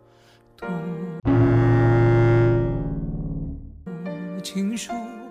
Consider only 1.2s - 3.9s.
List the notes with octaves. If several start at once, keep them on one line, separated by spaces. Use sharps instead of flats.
D1 A1 A#2 C#4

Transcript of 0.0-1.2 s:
读